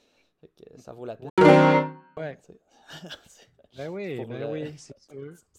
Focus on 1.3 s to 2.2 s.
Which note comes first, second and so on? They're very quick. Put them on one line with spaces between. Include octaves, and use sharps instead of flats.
F#3 D#3 D4 C4